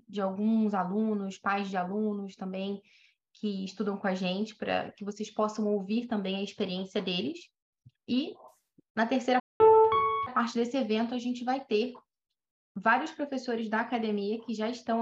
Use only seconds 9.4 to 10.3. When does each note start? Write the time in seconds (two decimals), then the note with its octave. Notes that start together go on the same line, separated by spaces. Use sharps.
9.60 A4
9.92 C#6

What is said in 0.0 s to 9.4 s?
de alguns alunos, pais de alunos também, que estudam com a gente, para que vocês possam ouvir também a experiência deles. E na terceira